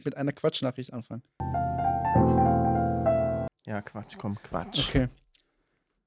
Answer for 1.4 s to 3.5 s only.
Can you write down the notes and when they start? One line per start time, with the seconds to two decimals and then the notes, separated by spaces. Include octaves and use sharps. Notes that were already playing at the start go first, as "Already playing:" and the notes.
Already playing: E1 E2 C3 G5 A5
1.54 F5
1.78 F5
1.84 G5
2.05 A5
2.14 E2 B2 A3 C4 G5
2.37 G5
2.45 F5
2.65 G5
2.75 F5
3.06 E5